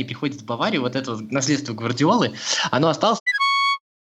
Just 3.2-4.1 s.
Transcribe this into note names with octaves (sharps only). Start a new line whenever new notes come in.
B6
G#6
C#6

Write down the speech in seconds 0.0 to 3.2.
приходят в Баварию, вот это вот наследство Гвардиолы, оно осталось